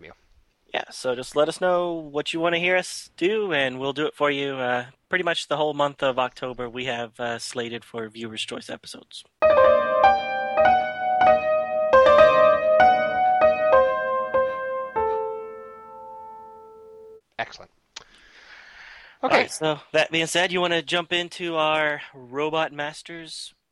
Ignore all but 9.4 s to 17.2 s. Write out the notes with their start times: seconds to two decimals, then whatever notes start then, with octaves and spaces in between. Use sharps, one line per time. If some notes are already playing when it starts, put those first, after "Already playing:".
9.42 D#5
9.50 D5
9.57 C5
9.64 D5
10.04 G5
10.57 D#5
10.65 F#5
11.21 F#5
11.27 D#5
11.93 C5
12.06 D5
12.18 D#5
12.80 F#5
13.41 D#5
13.72 C5
14.34 C5
14.96 A4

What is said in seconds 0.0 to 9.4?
you. Yeah, so just let us know what you want to hear us do, and we'll do it for you. Uh, pretty much the whole month of October, we have uh, slated for viewers' choice episodes.